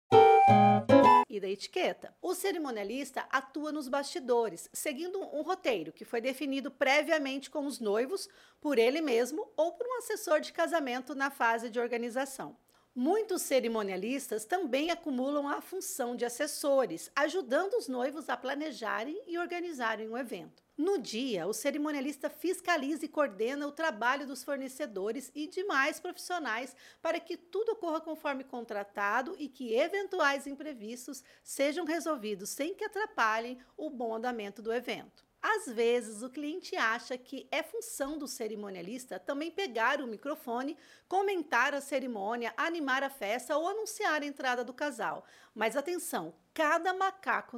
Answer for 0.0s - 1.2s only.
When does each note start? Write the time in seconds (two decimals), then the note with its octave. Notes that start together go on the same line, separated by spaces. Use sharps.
0.12 G4 A4 A#4 G5
0.48 A#2 G#3
0.89 C4 C#4 E4
1.02 B3 G#4 A5 B5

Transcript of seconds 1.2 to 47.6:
e da etiqueta. O cerimonialista atua nos bastidores, seguindo um roteiro que foi definido previamente com os noivos, por ele mesmo ou por um assessor de casamento na fase de organização. Muitos cerimonialistas também acumulam a função de assessores, ajudando os noivos a planejarem e organizarem o evento. No dia, o cerimonialista fiscaliza e coordena o trabalho dos fornecedores e demais profissionais para que tudo ocorra conforme contratado e que eventuais imprevistos sejam resolvidos sem que atrapalhem o bom andamento do evento. Às vezes, o cliente acha que é função do cerimonialista também pegar o microfone, comentar a cerimônia, animar a festa ou anunciar a entrada do casal. Mas atenção, cada macaco